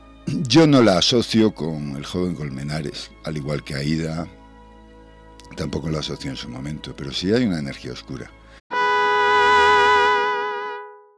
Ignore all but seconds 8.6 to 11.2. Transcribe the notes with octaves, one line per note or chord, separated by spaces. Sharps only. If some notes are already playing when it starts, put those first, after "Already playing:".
G#4 B4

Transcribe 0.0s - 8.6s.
Yo no la asocio con el joven Colmenares, al igual que Aida, tampoco la asocio en su momento, pero sí hay una energía oscura.